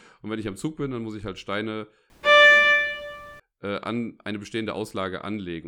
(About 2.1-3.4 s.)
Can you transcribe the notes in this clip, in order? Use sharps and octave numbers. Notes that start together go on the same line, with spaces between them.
D5